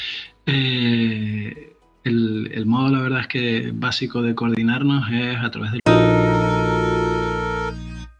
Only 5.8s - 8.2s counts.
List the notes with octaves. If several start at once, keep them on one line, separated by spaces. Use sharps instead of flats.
A#1 D#4 F4 F#4 A4 A#4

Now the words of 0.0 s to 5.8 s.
Eh, el, el, modo, la verdad es que básico de coordinarnos es a través de